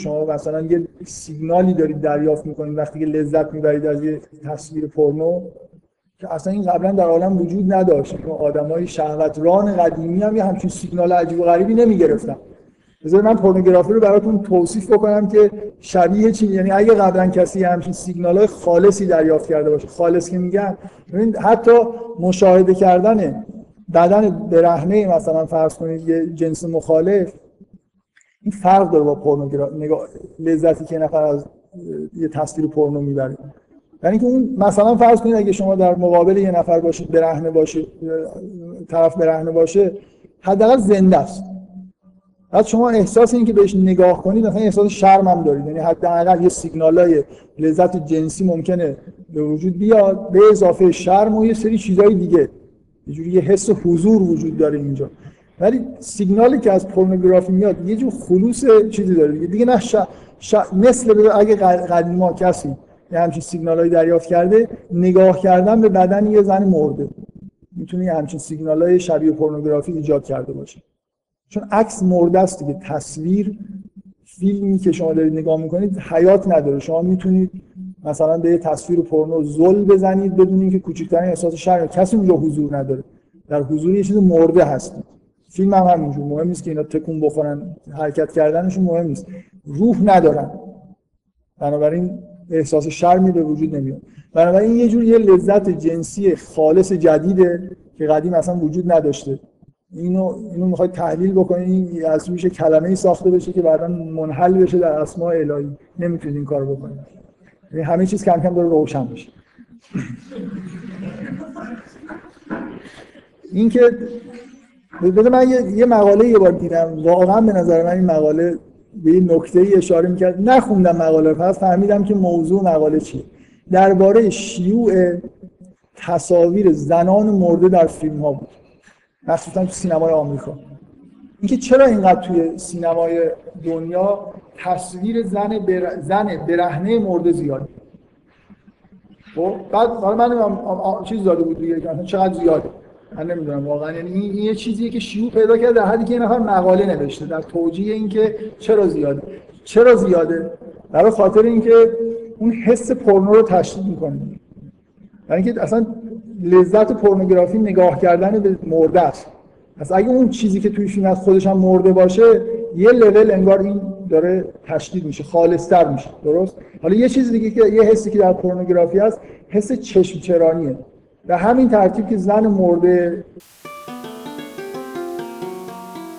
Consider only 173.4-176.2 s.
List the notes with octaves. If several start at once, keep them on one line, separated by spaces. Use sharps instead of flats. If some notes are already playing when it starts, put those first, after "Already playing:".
D5
B3
A3
D4
C#5
G4
C4
F4
A#3
F#3
A#3
E4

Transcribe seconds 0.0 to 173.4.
شما مثلا یه سیگنالی دارید دریافت می‌کنید وقتی که لذت می‌برید از یه تصویر پورنو که اصلا این قبلا در عالم وجود نداشت. که آدمای شهوتران قدیمی هم یه همچین سیگنال عجیب و غریبی نمی‌گرفتن. بذار من پورنوگرافی رو براتون توصیف بکنم که شبیه چی؟ یعنی اگه قبلا کسی همچین سیگنال های خالصی دریافت کرده باشه خالص که میگن ببین حتی مشاهده کردن بدن برهنه مثلا فرض کنید یه جنس مخالف این فرق داره با پورنوگرافی نگاه لذتی که نفر از یه تصویر پورنو می‌بره. یعنی که اون مثلا فرض کنید اگه شما در مقابل یه نفر باشید برهنه باشه طرف برهنه باشه حداقل زنده است. بعد شما احساس این که بهش نگاه کنید مثلا احساس شرم هم دارید. یعنی حداقل یه سیگنالای لذت جنسی ممکنه به وجود بیاد به اضافه شرم و یه سری چیزهای دیگه. یه جوری یه حس حضور وجود داره اینجا. ولی سیگنالی که از پورنوگرافی میاد یه جور خلوص چیزی داره. دیگه نه ش... ش... مثل اگه قدیما کسی یه همچین سیگنالایی دریافت کرده نگاه کردن به بدن یه زن مرده. می‌تونه یه همچین سیگنالای شبیه پورنوگرافی ایجاد کرده باشه. چون عکس مرده است دیگه. تصویر فیلمی که شما دارید نگاه می‌کنید حیات نداره. شما می‌تونید مثلا به یه تصویر پورنو زل بزنید بدون اینکه کوچکترین احساس شرم کسی اونجا حضور نداره. در حضور یه چیز مرده هستید فیلم هم همینجور. مهم نیست که اینا تکون بخورن حرکت کردنشون مهم نیست. روح ندارن. بنابراین احساس شرمی به وجود نمیاد. بنابراین یه جور یه لذت جنسی خالص جدیده که قدیم اصلا وجود نداشته. اینو اینو می‌خواید تحلیل بکنید از میشه کلمه ای ساخته بشه که بعدا منحل بشه در اسماء الهی. نمی‌تونید این کارو بکنید یعنی همه چیز کم کم داره روشن بشه این که بده من یه, یه مقاله یه بار دیدم. واقعا به نظر من این مقاله به این نکته ای اشاره می‌کرد. نخوندم مقاله پس فهمیدم که موضوع مقاله چیه. درباره شیوع تصاویر زنان مرده در فیلم ها بود. مخصوصا تو سینمای آمریکا. اینکه چرا اینقدر توی سینمای دنیا تصویر زن بر... زن برهنه مرده زیاده؟ خب بعد حالا من چیز داده بود دیگه چقدر زیاده؟ من نمی‌دونم واقعا. یعنی این یه چیزیه که شیوع پیدا کرده. در حدی که این نفر مقاله نوشته در توجیه اینکه چرا زیاده. چرا زیاده؟ برای خاطر اینکه اون حس پورنو رو تشدید می‌کنه. یعنی که اصلا لذت پورنوگرافی نگاه کردن به مرده است. پس اگه اون چیزی که توی فیلم از خودش هم مرده باشه یه لول انگار این داره تشدید میشه خالصتر میشه. درست؟ حالا یه چیز دیگه که یه حسی که در پورنوگرافی هست حس چشم چرانیه و همین ترتیب که زن مرده